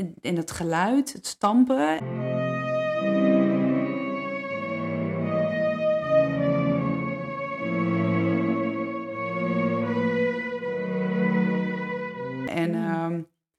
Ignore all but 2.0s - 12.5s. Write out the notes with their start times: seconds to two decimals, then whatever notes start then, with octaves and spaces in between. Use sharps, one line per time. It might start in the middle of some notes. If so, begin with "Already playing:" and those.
Already playing: C3 F3 A3
2.18 D#5
2.95 C#3 E3 G3 C4 E4
3.71 C#5
4.49 G#2 E3 G3 A#3
5.25 D#5
6.02 E2 C#3 F3 A3 D#5
6.40 D5
6.79 C#5
7.56 A2 F3 A#3 C#4 E4
9.10 A2 F3 A#3 C#5
9.86 B4
10.63 D#3 F#3 A3 B4
12.17 C3 B4